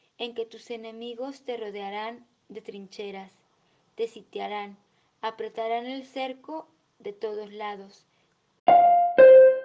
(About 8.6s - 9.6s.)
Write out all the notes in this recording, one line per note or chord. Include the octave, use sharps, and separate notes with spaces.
F5
C5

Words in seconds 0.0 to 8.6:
en que tus enemigos te rodearán de trincheras, te sitiarán, apretarán el cerco de todos lados,